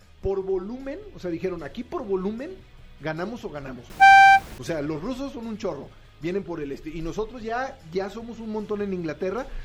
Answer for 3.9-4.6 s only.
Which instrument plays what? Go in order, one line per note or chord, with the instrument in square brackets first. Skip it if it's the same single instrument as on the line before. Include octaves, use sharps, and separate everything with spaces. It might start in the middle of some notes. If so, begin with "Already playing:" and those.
[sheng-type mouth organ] G5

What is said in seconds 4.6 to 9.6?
O sea, los rusos son un chorro, vienen por el este y nosotros ya ya somos un montón en Inglaterra